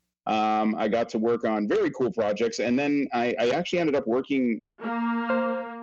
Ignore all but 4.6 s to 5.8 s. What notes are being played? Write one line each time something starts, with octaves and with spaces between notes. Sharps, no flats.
A#3
C5 F6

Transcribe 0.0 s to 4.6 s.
Um, I got to work on very cool projects, and then I, I actually ended up working.